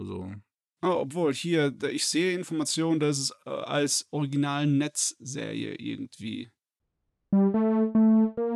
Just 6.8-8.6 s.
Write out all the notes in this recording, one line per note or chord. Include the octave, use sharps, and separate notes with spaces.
G3
A3
A3
A#3